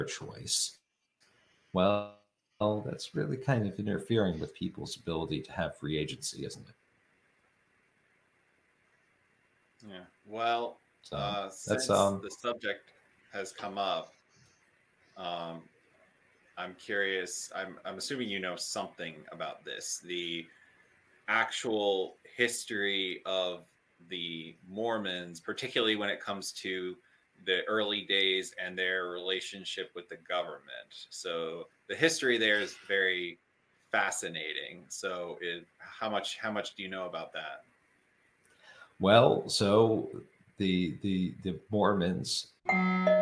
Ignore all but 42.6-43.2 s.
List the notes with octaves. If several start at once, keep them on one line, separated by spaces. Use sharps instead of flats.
F#3 F#5
D#5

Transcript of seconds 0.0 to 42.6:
choice, well, well, that's really kind of interfering with people's ability to have free agency, isn't it? Yeah. Well, So uh, that's since um the subject has come up, um, I'm curious. I'm I'm assuming you know something about this. The actual history of the Mormons, particularly when it comes to the early days and their relationship with the government. So the history there is very fascinating. So, it, how much how much do you know about that? Well, so the the the Mormons